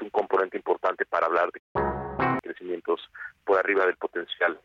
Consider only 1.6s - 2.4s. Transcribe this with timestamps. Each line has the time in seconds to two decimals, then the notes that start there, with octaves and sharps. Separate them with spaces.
1.75 C#2 C#3 F#3
2.19 C3 E3 C4 F#4